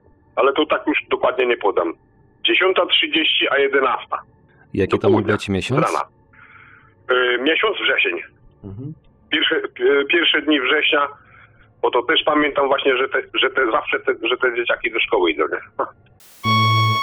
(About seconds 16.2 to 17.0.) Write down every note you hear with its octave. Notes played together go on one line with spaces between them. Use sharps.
A2 C#6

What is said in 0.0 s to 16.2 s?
ale to tak już dokładnie nie podam. 10.30, a 11. Jaki to mógł być miesiąc? Rana. Y, miesiąc wrzesień. Mhm. Pierwsze, pi- pierwsze dni września, bo to też pamiętam właśnie, że te, że te zawsze te, że te dzieciaki do szkoły idą, nie?